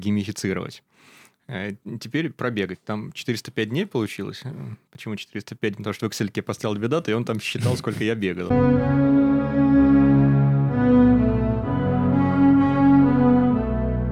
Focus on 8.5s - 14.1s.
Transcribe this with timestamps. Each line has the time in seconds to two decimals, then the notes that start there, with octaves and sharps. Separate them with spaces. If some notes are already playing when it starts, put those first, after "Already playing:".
Already playing: G1 F#2 C#3 B3
8.80 D2 C#3 C#4
9.74 C#2 C#3
10.69 B1 A2 B3
11.17 A3
11.64 G1 F#2 C#3 B3
12.11 C#4
12.58 F#1 F#2 C#3 C#4
13.05 B3
13.52 B1 B2 A3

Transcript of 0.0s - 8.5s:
геймифицировать. Э, Теперь пробегать. Там 405 дней получилось. Э, Почему 405? Потому что в Excel я поставил две даты, и он там считал, сколько я бегал.